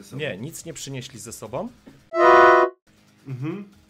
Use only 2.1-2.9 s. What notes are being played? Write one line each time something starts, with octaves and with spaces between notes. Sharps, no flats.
F4 F#4 B4 D#5 E5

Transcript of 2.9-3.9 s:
Mhm.